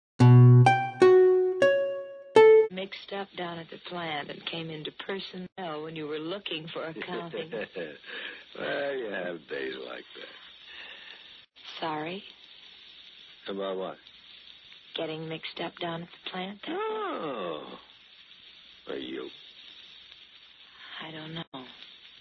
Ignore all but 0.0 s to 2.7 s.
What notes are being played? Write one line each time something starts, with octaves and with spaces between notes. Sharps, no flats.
B2
G5
F#4
C#5
A4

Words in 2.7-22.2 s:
mixed up down at the plant and came into personnel when you were looking for accounting. well, you have days like that. Sorry, About what? getting mixed up down at the plant. Oh. Are you? I don't know.